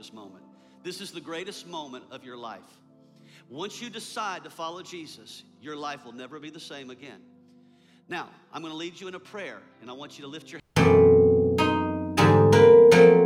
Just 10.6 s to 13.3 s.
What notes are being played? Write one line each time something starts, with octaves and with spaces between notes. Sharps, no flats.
F#2 B2 E3 A3 C4
D#4 C6
E2 G#2 D3 G3 G#4 A5
A#3 C4 A#4 B4
F3 F#3 A3 A#3 C4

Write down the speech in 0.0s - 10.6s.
this moment. This is the greatest moment of your life. Once you decide to follow Jesus, your life will never be the same again. Now, I'm going to lead you in a prayer, and I want you to lift your